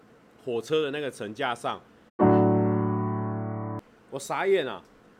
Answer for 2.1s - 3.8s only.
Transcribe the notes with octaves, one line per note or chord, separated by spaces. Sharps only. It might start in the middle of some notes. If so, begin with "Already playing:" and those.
A2 F#3 D4 F#4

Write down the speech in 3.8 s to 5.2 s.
我傻眼啊！